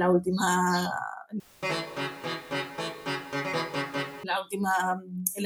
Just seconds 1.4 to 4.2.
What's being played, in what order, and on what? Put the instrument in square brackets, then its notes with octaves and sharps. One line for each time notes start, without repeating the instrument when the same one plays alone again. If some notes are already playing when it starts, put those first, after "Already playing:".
[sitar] F#3
E3 A3
C#3 F#3
B2 E3
C#3 F#3
E3 A3
C#3 F#3
C#3
F#3
B2 E3
C#3 F#3
C#3 F#3